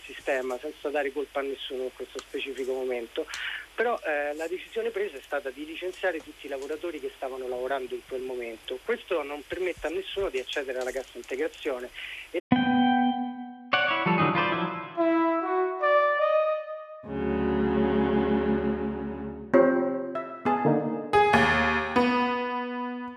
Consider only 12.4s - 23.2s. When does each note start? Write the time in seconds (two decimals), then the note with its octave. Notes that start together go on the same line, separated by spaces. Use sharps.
12.52 B3 G5
13.73 C#5 D5 F#5
13.88 E4 C#5
14.06 F3 G3 A4
14.18 D3 E3 F#3 D#4 G#4
14.35 F4 B4 C5 D5
14.52 F3 F#3 E4
14.98 E4
15.42 F#4
15.82 D5
16.20 D#5
17.06 D2 C#3 F#3
19.54 C4 F4 G4 C#5
20.15 E5
20.45 B3 G#4 A5
20.65 D3 A#3 D#4
21.13 G#4
21.33 D#2
21.96 B3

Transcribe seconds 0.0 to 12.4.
sistema senza dare colpa a nessuno in questo specifico momento, però eh, la decisione presa è stata di licenziare tutti i lavoratori che stavano lavorando in quel momento. Questo non permette a nessuno di accedere alla cassa integrazione e